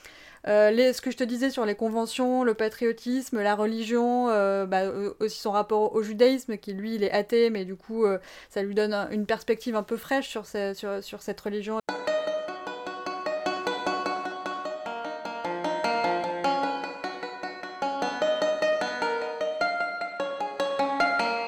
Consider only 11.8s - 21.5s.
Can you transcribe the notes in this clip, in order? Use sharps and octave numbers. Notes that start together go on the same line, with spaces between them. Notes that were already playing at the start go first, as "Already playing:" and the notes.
B4
D#5
D#5
F#4
B4
F#4
F#4
D#5
F#4
B4
F#4
F#4
F#4
F#4
D#5
A#3
D#4
A#3
F3
D#4
A#3
F3
F3
C#4
B4
B4
F#4
B4
F#4
F#4
C#4
B3
D#5
D#5
D#5
B3
A#4
D#5
D#5
F5
F5
F5
C#5
G#4
C#5
C#4
F5
A#3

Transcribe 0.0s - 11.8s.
Euh, ce que je te disais sur les conventions, le patriotisme, la religion, euh, bah, euh, aussi son rapport au judaïsme, qui lui il est athée, mais du coup ça lui donne un- une perspective un peu fraîche sur, ce- sur, sur cette religion